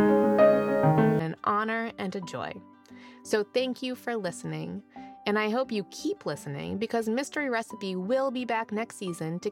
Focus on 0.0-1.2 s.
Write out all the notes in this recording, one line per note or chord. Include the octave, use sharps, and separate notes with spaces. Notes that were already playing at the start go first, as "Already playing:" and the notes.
Already playing: G#3 D#4
C#4
G#3
C#4 D#5
C#4
C#4
D#3
A3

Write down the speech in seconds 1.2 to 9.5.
an honor and a joy. So thank you for listening. And I hope you keep listening because Mystery Recipe will be back next season to